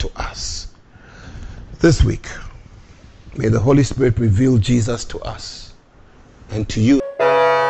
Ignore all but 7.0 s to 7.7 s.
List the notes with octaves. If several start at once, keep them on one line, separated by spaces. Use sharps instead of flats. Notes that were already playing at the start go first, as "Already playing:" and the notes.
Already playing: C#5
C#3 B4 E5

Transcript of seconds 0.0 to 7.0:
to us. This week, may the Holy Spirit reveal Jesus to us and to you